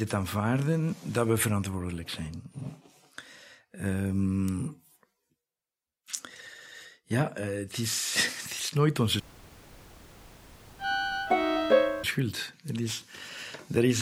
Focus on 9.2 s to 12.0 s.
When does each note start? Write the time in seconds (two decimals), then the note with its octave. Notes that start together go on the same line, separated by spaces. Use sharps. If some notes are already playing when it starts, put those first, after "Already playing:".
10.82 G5 F#6
11.30 D#4 F#4 E5 F#5
11.70 C5 C#5